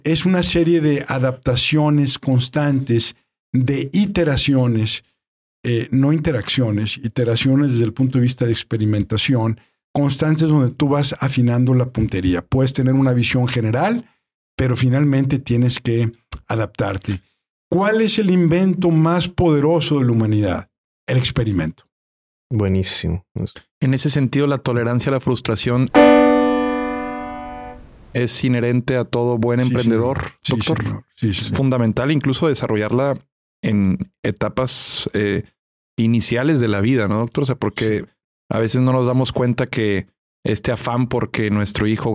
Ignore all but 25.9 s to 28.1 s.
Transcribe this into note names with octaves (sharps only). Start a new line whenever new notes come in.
B3 D4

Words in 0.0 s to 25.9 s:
es una serie de adaptaciones constantes, de iteraciones, eh, no interacciones, iteraciones desde el punto de vista de experimentación, constantes donde tú vas afinando la puntería. Puedes tener una visión general, pero finalmente tienes que adaptarte. ¿Cuál es el invento más poderoso de la humanidad? El experimento. Buenísimo. En ese sentido, la tolerancia a la frustración